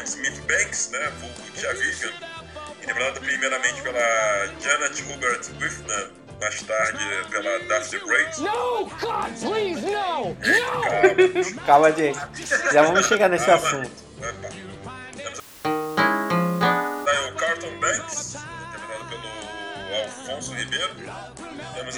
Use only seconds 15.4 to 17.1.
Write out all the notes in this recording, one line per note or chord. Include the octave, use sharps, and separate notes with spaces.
D#3
G#3 C#4 E4
F3
G#3 B3 D4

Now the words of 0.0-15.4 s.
Smith Banks, né? Vulgo tia Vivian, interpretado primeiramente pela Janet Hubert Whitman, mais tarde pela Daphne Grace. No, God, please, no! No! Calma, Jay. Já vamos chegar nesse Calma. assunto. Opa. Temos